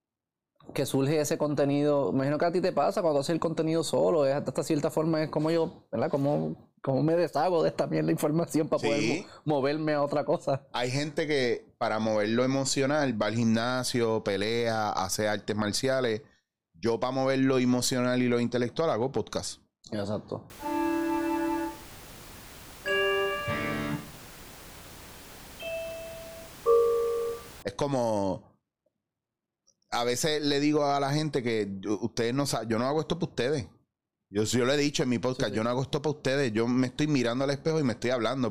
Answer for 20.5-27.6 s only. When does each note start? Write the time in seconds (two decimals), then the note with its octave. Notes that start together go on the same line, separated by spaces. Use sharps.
20.62 D4 E4
22.86 G3 D5 G#6 F7
23.48 G#1 D3 A3
25.60 E5 E7 G7
26.65 G#4 A#4 C#5 C#6 D6